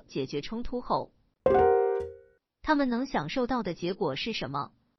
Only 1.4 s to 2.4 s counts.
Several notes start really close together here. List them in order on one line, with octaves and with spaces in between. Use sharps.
C5 G4 F#5 A#4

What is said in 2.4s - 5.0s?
他们能享受到的结果是什么？